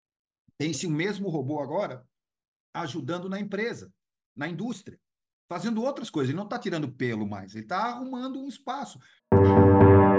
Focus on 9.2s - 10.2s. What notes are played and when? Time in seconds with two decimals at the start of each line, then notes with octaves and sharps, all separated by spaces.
9.32 G2
9.57 G2
9.81 G2